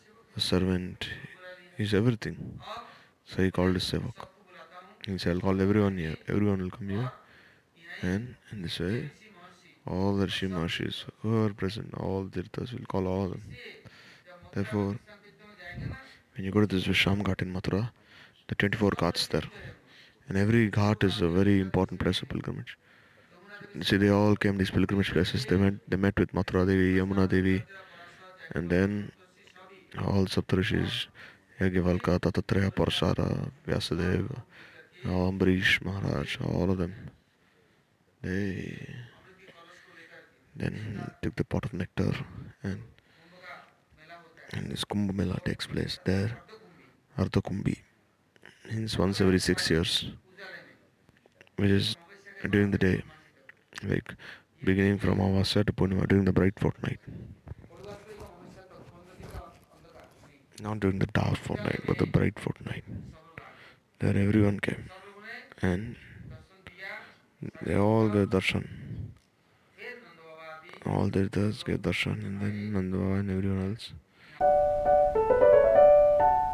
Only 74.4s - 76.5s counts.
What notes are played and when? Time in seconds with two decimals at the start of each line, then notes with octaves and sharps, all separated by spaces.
74.41 D5 F#5
74.85 D5 F#5
75.15 A4
75.30 B4
75.41 B4 D5
75.52 A4 C#5
75.64 C#5 E5
75.75 D5 F#5
76.20 F#5 A5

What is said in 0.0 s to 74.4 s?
a servant, he's everything. So he called his Sevak. He said, I'll call everyone here, everyone will come here. And in this way, all the Rishi Maharshis who are present, all Tirthas will call all of them. Therefore, when you go to this Vishram Ghat in Mathura, the 24 ghats there. And every ghat is a very important place of pilgrimage. See, they all came these pilgrimage places. They went, they met with Mathura Devi, Yamuna Devi, and then all Saptarishis, Yajnavalkya, Dattatreya, Parasara, Vyasadeva, Ambarish Maharaj, all of them. They then took the pot of nectar and and this Kumbh Mela takes place there, Ardha once every six years, which is during the day, like beginning from Amavasya to Purnima during the bright fortnight. Not during the dark fortnight, but the bright fortnight. There everyone came and they all gave darshan. All the others gave darshan and then Nandava and everyone else.